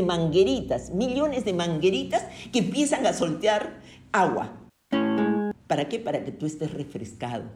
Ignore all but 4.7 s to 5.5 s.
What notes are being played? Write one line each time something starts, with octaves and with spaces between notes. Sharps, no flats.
A2 C#4
G#3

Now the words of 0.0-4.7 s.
mangueritas, millones de mangueritas que empiezan a soltear agua.